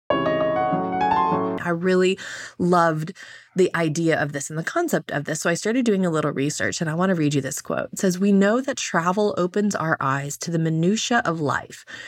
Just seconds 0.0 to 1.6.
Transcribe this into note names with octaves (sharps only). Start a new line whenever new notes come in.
C#2 C3 E3 C#5
D#5
D#5
F#5
A2 F#3 C#4
F#5
G#5
A5
C6
A2 F#3 A3 C#4